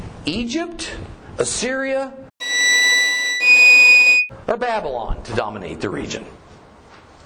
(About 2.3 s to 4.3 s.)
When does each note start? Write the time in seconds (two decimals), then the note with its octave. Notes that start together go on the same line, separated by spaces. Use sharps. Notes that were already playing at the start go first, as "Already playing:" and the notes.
2.46 B6
3.44 D#7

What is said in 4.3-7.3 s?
or Babylon to dominate the region?